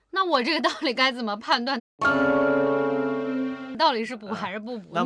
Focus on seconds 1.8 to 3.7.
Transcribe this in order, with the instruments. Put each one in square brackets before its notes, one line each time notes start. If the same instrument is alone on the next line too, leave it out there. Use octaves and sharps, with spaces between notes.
[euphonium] C#3 [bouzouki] A3 A4 D5 [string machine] C4 [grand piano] C#6 F6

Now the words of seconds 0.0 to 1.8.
那我这个到底该怎么判断？